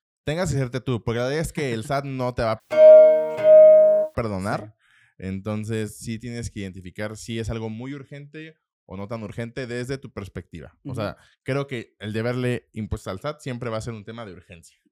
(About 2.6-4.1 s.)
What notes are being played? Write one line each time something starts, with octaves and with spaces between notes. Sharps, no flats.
D#3 A#3 D#4 A#4
D#3 G#3 D#4